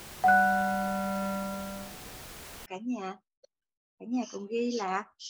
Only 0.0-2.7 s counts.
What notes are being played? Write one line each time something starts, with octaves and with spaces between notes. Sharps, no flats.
G3 F#5 F#6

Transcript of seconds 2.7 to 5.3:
Cả nhà. Cả nhà cùng ghi là